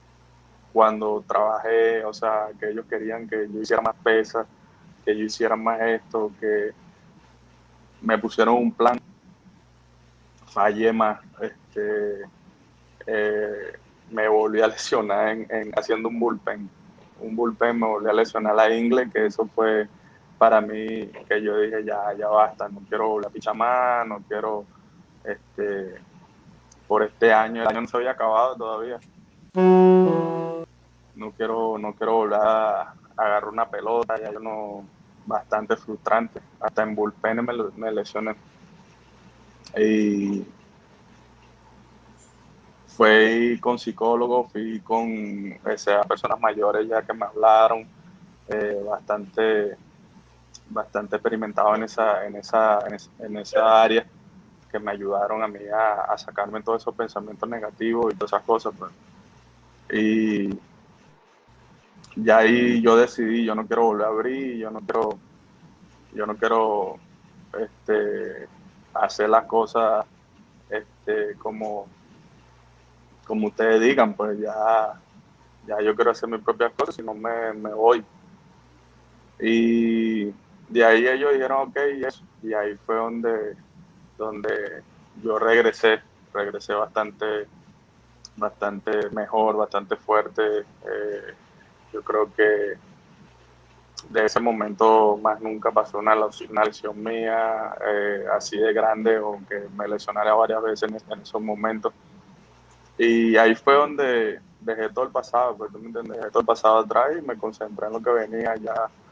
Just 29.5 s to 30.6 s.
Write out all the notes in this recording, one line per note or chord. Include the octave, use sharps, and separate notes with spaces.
F#3
E3